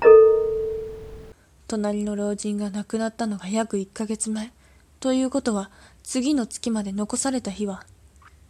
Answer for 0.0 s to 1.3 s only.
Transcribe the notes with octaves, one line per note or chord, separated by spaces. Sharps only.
A4 A#4 D#5 A#5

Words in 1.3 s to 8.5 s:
隣の老人が亡くなったのが約1ヶ月前。ということは、次の月まで残された日は、